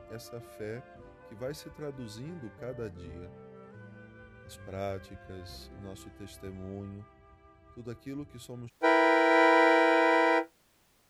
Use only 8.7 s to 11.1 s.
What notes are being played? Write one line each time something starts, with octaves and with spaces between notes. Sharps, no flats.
E4 A#4 B4 G5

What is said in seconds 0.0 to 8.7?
essa fé que vai se traduzindo cada dia. As práticas, o nosso testemunho, tudo aquilo que somos